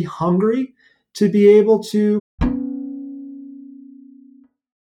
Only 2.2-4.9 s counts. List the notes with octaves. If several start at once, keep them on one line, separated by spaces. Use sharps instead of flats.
B3 C#4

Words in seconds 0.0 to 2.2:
hungry to be able to